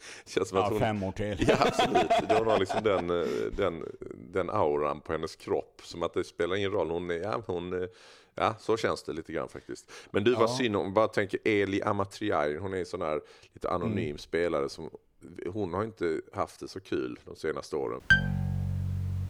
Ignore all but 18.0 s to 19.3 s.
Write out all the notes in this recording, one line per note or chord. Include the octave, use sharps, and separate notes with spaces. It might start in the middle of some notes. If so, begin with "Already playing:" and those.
F#1 G6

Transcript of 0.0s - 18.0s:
känns som Ja, att hon, fem år till. Ja, absolut. Hon har liksom den, eh, den, den auran på hennes kropp. Som att det spelar ingen roll. Hon är, ja, hon, eh, ja, så känns det lite grann faktiskt. Men du, vad synd om, bara tänker Eli Amatriai. Hon är en sån här lite anonym Mm. spelare som, hon har inte haft det så kul de senaste åren.